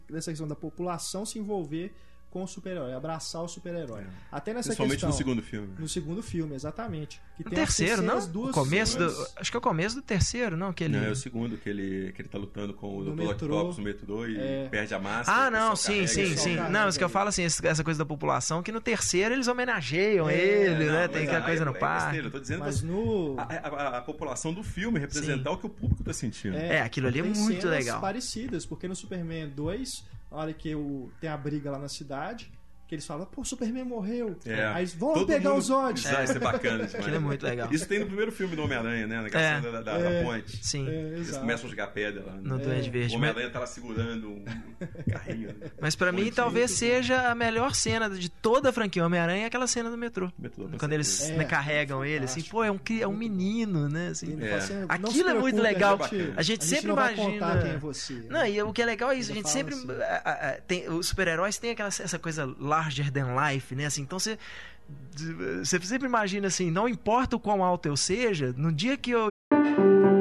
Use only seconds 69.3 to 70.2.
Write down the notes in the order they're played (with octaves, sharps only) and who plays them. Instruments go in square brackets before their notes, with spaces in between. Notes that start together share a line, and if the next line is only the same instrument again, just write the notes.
[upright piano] D4
G3
G3